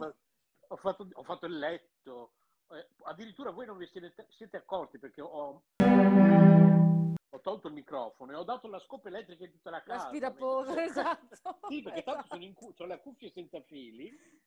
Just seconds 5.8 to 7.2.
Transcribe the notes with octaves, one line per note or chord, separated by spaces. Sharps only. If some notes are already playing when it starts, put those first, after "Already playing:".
Already playing: G3 B3
E3 G3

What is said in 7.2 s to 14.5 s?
ho tolto il microfono e ho dato la scopa elettrica in tutta la casa. L'aspirapolvere, esatto. Sì, perché tanto Esatto. sono in cu- ho le cuffie senza fili.